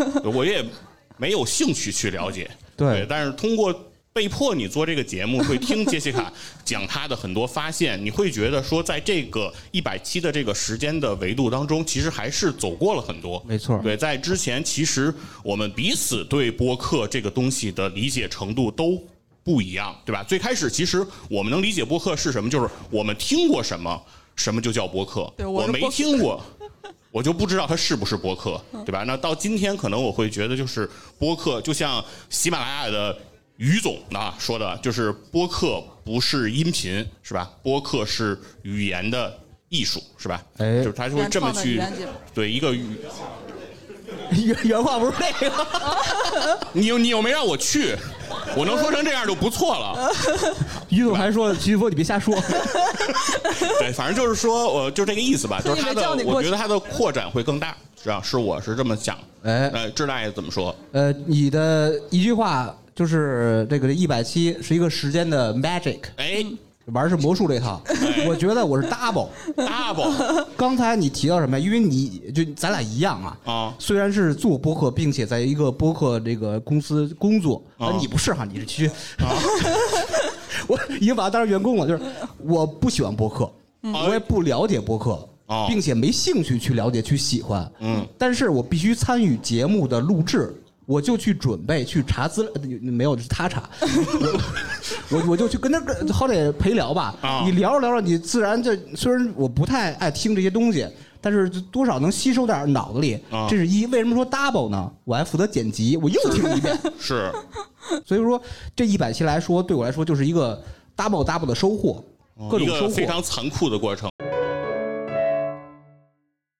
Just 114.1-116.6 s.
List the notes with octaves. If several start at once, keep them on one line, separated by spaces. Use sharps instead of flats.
D3 C#5
B4
C#5
A3 D4 C#5
D3 C#5 E5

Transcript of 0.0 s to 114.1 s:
我也没有兴趣去了解，对但是通过被迫你做这个节目，会听杰西卡讲她的很多发现，你会觉得说，在这个一百期的这个时间的维度当中，其实还是走过了很多。没错对，在之前，其实我们彼此对播客这个东西的理解程度都不一样，对吧？最开始其实我们能理解播客是什么，就是我们听过什么，什么就叫播客。我没对我是播客听过。我就不知道它是不是播客，对吧？那到今天，可能我会觉得，就是播客，就像喜马拉雅的于总啊说的，就是播客不是音频，是吧？播客是语言的艺术，是吧？哎就是他就会这么去对一个语，原 原话不是这个。你又你又没让我去，我能说成这样就不错了。于总还说：“徐佛，你别瞎说。对，反正就是说，我就这个意思吧，就是他的我觉得他的扩展会更大，是吧？是我是这么想。哎呃，志大爷怎么说？”呃，你的一句话就是这个一百七是一个时间的 magic，哎 玩是魔术这套。我觉得我是 double。，double 刚才你提到什么？因为你就咱俩一样啊，啊虽然是做播客，并且在一个播客这个公司工作，啊你不是哈，你是去，我已经把他当成员工了。就是我不喜欢播客，我也不了解播客哦，并且没兴趣去了解、去喜欢。嗯，但是我必须参与节目的录制。我就去准备去查资料，呃没有是他查，我我我就去跟他好歹陪聊吧。啊你聊着聊着，你自然就虽然我不太爱听这些东西，但是多少能吸收点脑子里。啊这是一。为什么说 double 呢？我还负责剪辑，我又听一遍。是所以说这一百期来说，对我来说就是一个 double double 的收获，各种收获。非常残酷的过程。